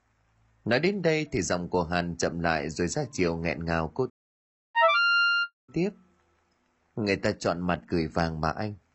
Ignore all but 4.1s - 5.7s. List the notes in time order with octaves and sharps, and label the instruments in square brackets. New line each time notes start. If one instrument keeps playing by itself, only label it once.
[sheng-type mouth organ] A#5
E5
D6
F6